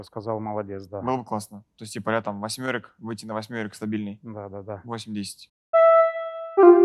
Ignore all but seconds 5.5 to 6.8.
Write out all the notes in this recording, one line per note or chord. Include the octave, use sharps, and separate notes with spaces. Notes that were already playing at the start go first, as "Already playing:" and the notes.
E5
G4
F4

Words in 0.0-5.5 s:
сказал, молодец, да. Было бы классно. То есть, типа, там восьмерик, выйти на восьмерик стабильный. Да, да, да. 8-10.